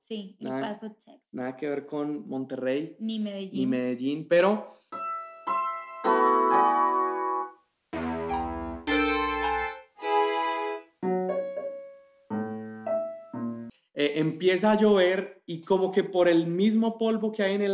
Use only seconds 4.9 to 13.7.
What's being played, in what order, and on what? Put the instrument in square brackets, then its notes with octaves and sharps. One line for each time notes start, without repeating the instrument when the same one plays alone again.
[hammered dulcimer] E5
E5 C6
A3 B3 E4 F#4
F#4 D5 G#5
[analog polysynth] E2
[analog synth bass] C2 [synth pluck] G5 A#5
[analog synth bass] B1 [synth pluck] D4 A#4 [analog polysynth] A4 C5 G5
[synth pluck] G#5 A#5 F#6
[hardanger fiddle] E4 B4 [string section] G#4
[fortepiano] F#3
C#5
C#5
A2
E5
A#2